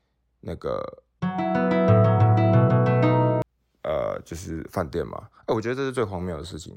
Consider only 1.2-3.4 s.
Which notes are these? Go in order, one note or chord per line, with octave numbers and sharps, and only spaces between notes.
F#3
E4
B3
E4
A2
F#3
A2
E4
B2
B2
A3
D#4